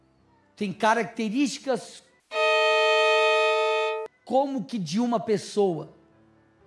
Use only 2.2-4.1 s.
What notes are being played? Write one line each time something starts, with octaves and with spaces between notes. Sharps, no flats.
A4 D#5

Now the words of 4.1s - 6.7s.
como que de uma pessoa.